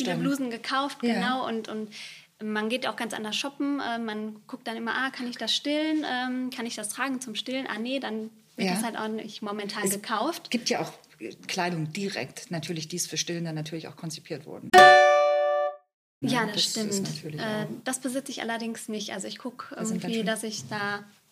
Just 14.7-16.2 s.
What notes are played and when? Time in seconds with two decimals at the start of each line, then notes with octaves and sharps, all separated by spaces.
14.73 F#4 D5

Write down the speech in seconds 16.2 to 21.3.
ne? Ja, das, stimmt. Ist natürlich äh, das besitze ich allerdings nicht. Also ich gucke Das irgendwie, dass ich da